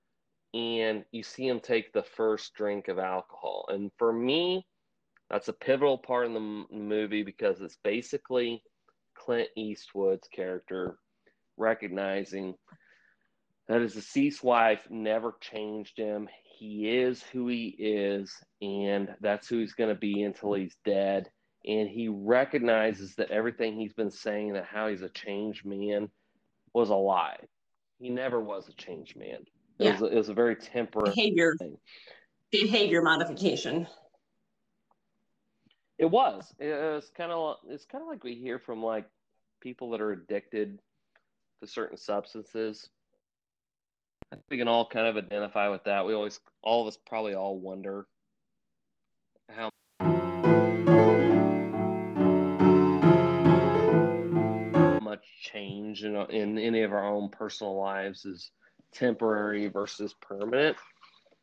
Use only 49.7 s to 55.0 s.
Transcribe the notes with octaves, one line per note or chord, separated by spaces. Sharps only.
F#2 F3
A2 F3 B4
A2 F3 C#5
A4
B4
C#4
F4
A2 F#3 D4
A2 F#3
F#2 D3 F#3 D4
F#2 D3 F#3
F#2 C#3 F3
F#2 C#3 F3 C#4
G#4
A4
A2 F3 B4
A2 F3
F2 D3 F3 C#5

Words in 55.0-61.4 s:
much change in, in any of our own personal lives is temporary versus permanent.